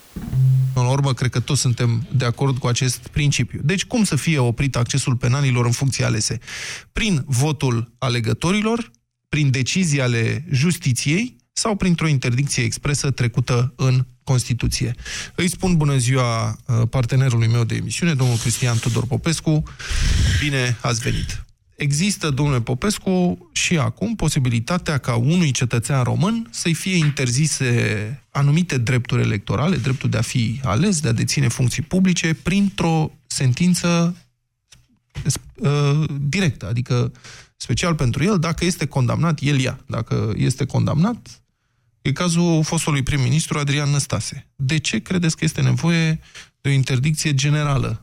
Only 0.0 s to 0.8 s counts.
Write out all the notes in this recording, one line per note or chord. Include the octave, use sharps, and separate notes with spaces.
E3
A#3
D#3
C3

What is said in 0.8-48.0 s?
la urmă cred că toți suntem de acord cu acest principiu. Deci cum să fie oprit accesul penalilor în funcții alese? Prin votul alegătorilor, prin decizii ale justiției sau printr-o interdicție expresă trecută în Constituție. Îi spun bună ziua uh, partenerului meu de emisiune, domnul Cristian Tudor Popescu. Bine ați venit! Există, domnule Popescu, și acum posibilitatea ca unui cetățean român să-i fie interzise anumite drepturi electorale, dreptul de a fi ales, de a deține funcții publice, printr-o sentință uh, directă, adică special pentru el, dacă este condamnat, el ia. Dacă este condamnat, e cazul fostului prim-ministru Adrian Năstase. De ce credeți că este nevoie de o interdicție generală